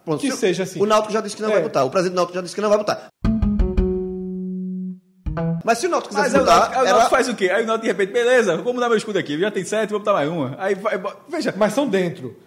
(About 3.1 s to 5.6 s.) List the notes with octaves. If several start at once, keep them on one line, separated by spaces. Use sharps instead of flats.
A3
G#3
F#3
F#3
D#3
E3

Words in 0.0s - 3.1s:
Pronto, Que se- seja assim. O Náutico já disse que não É. vai botar. O presidente do Náutico já disse que não vai botar.